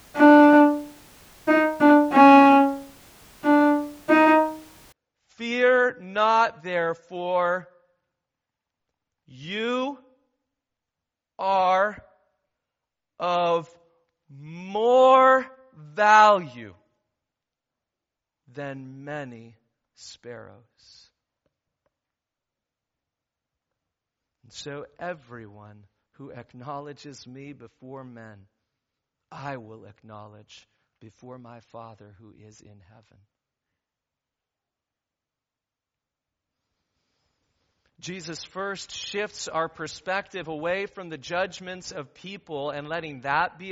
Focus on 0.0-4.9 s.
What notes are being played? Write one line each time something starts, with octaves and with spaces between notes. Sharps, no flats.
D4
D#4
D4
C#4
D4
D#4